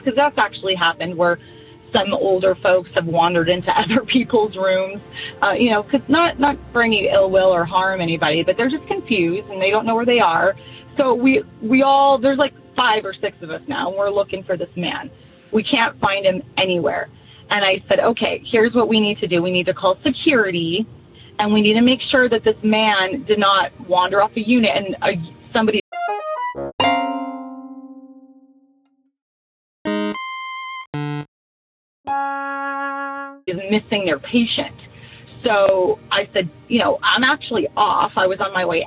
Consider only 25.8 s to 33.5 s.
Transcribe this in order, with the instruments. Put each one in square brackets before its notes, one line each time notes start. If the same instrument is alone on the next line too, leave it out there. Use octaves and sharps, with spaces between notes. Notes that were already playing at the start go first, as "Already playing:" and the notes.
[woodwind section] F5
G#4
D#5
B5
C#2
[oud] C4 C#4 [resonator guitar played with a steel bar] F5 A#5
[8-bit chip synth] G#3 D#4
C6
D3
[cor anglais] C#4 [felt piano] G#5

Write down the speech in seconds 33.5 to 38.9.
is missing their patient. So I said, you know, I'm actually off. I was on my way